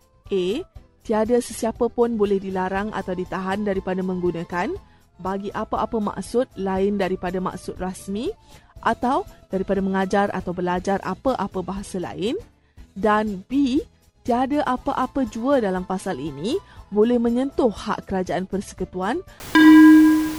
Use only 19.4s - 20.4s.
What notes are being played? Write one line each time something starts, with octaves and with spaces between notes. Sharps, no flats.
D#4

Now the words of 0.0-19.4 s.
A. Tiada sesiapa pun boleh dilarang atau ditahan daripada menggunakan bagi apa-apa maksud lain daripada maksud rasmi atau daripada mengajar atau belajar apa-apa bahasa lain dan B. Tiada apa-apa jua dalam pasal ini boleh menyentuh hak kerajaan persekutuan